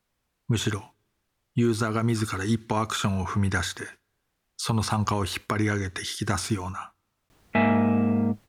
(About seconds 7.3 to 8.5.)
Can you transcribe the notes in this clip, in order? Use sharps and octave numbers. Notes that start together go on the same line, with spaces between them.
G#2 A#3 E5 G#5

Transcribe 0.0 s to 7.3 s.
むしろユーザーが自ら一歩アクションを踏み出して、その参加を引っ張り上げて引き出すような